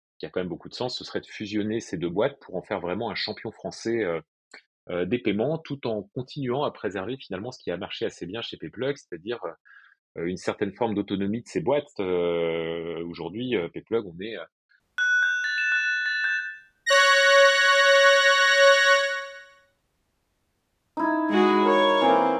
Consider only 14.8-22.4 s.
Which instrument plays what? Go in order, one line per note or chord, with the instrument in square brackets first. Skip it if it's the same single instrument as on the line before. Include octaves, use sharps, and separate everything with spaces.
[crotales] F#6
G6
A6
E7
F#6
A6
G6
[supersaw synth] C#5 F#6 A#6
[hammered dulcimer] D#4 E4
[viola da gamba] G#3 F#4 G#4
[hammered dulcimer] A#4 C#6 [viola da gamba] C#5
[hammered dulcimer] E3 A#3 [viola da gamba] C4